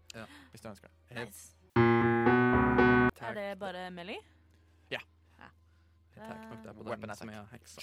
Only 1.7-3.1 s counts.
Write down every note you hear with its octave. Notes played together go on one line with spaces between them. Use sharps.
A#2
A#2
B2
C#2
B2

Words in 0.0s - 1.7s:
Ja. Hvis du ønsker det. Nice.